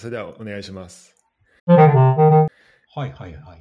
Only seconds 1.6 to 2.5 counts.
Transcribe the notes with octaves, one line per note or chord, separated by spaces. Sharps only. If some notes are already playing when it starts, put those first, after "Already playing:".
F3
D#3
D3
C3
D#3
D#3